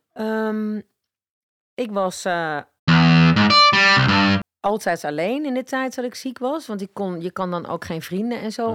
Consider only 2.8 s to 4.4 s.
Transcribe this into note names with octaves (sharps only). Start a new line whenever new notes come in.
E2
G#2
D5
G3
C2
G2